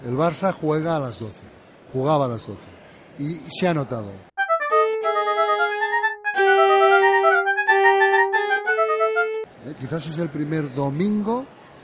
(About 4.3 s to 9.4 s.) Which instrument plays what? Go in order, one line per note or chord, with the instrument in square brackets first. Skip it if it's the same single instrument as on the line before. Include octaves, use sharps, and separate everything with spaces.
[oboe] G5
E5
D5
[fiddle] A4 [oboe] D#5
[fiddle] G#4 [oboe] E5
[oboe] D#5
D#5
E5
D#5
F5
G#5
A5
A#5
A5
G#5
[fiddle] G4 [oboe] G5
[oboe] F#5
E5
D#5
E5
F5
A#5
A#5
E5
F#5
F5
G5
G#5
[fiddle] G4 [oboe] A5
[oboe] A#5
A5
A5
A#5
[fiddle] G#4 [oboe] A5
[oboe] G5
[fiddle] A4 [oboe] F#5
[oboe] E5
D#5
E5
F5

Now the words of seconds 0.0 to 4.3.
El Barça juega a las 12. Jugaba a las 12. Y se ha notado.